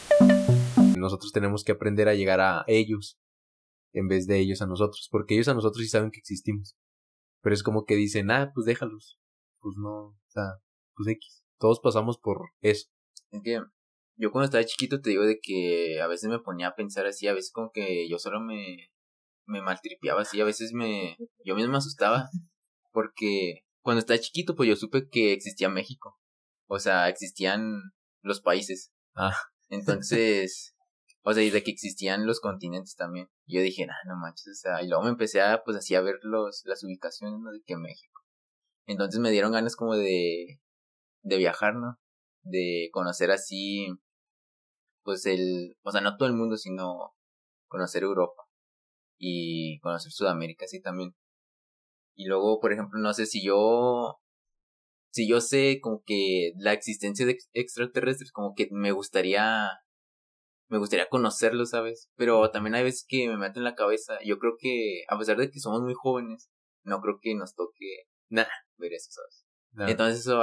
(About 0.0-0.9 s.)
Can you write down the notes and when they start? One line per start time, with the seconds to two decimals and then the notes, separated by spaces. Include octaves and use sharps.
0.11 D5
0.20 G3 B3
0.29 D5
0.48 B2
0.77 G3 B3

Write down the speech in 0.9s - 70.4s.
nosotros tenemos que aprender a llegar a ellos en vez de ellos a nosotros, porque ellos a nosotros sí saben que existimos. Pero es como que dicen, ah, pues déjalos. Pues no, o sea, pues X. Todos pasamos por eso. Es que yo cuando estaba chiquito te digo de que a veces me ponía a pensar así, a veces como que yo solo me, me maltripeaba así, a veces me, yo mismo me asustaba, porque cuando estaba chiquito pues yo supe que existía México, o sea, existían los países. Ah. Entonces, o sea, y de que existían los continentes también. Yo dije, nah, no manches, o sea, y luego me empecé a, pues así a ver los, las ubicaciones, ¿no? De que México. Entonces me dieron ganas como de, de viajar, ¿no? De conocer así, pues el, o sea, no todo el mundo, sino conocer Europa y conocer Sudamérica, así también. Y luego, por ejemplo, no sé si yo, si yo sé como que la existencia de ex- extraterrestres, como que me gustaría, me gustaría conocerlos, ¿sabes? Pero también hay veces que me meto en la cabeza, yo creo que, a pesar de que somos muy jóvenes, no creo que nos toque, nada, ver eso, ¿sabes? Entonces eso